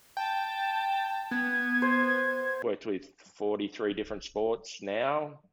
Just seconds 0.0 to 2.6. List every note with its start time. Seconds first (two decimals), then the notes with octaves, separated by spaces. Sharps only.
0.17 G5 A5
1.31 B3 G#6
1.82 C5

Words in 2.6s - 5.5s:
worked with 43 different sports now,